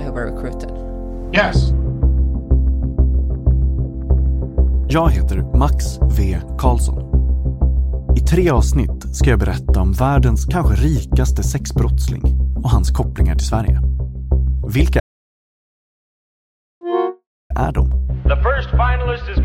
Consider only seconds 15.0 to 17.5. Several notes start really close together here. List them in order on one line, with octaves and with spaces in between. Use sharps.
F4 A#3 F#4